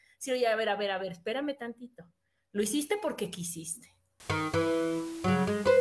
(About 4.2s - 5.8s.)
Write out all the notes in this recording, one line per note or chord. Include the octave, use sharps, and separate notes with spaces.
D#3
E3
C#3 F#3
G#3
B4 C5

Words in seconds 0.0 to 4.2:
Sí, oye, a ver, a ver, a ver, espérame tantito. Lo hiciste porque quisiste.